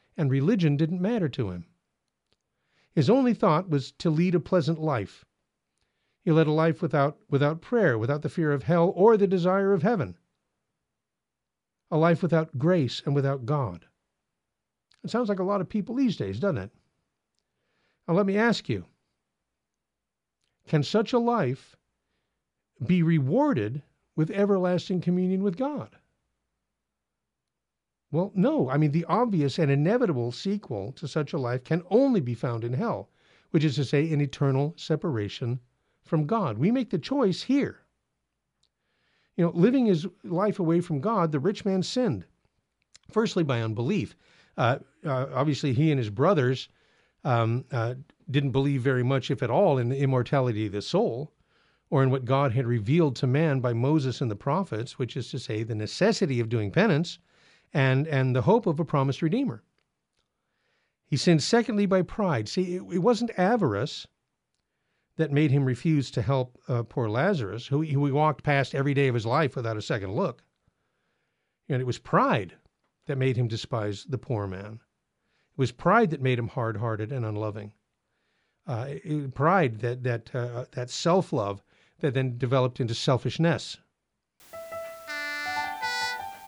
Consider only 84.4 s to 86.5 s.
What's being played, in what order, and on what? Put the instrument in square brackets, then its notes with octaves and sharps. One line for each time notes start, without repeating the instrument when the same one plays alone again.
[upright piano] E5
E5
[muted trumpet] D4
[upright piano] F#5
A5
G5
[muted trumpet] B4 [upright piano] A5
[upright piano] A5
G5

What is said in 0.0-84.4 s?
and religion didn't matter to him. His only thought was to lead a pleasant life. He led a life without, without prayer, without the fear of hell or the desire of heaven. A life without grace and without God. It sounds like a lot of people these days, doesn't it? Now, let me ask you can such a life be rewarded with everlasting communion with God? Well, no. I mean, the obvious and inevitable sequel to such a life can only be found in hell, which is to say, in eternal separation from God. We make the choice here. You know, living his life away from God, the rich man sinned. Firstly, by unbelief. Uh, uh, obviously, he and his brothers um, uh, didn't believe very much, if at all, in the immortality of the soul or in what God had revealed to man by Moses and the prophets, which is to say, the necessity of doing penance and, and the hope of a promised Redeemer. He sinned secondly by pride. See, it, it wasn't avarice that made him refuse to help uh, poor Lazarus, who, who he walked past every day of his life without a second look. And it was pride that made him despise the poor man. It was pride that made him hard hearted and unloving. Uh, pride, that, that, uh, that self love that then developed into selfishness.